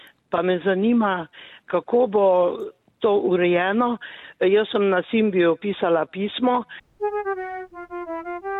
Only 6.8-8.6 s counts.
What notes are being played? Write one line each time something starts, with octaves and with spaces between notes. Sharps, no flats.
G#4
G#4
G4
F#4
F4
F4
E4
F4
G4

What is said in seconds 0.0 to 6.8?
Pa me zanima, kako bo to urejeno. Jaz sem na Simbiju pisala pismo,